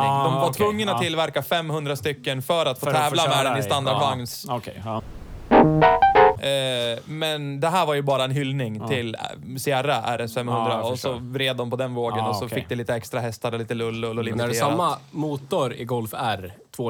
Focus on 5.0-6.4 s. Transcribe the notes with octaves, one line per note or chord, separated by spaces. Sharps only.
A#3 B3 C#4 D#4 G4 A4
D#3
A#4 E5 F#5 A#5 B5
G5
G#4 A4 C5 F#5 A5 A#5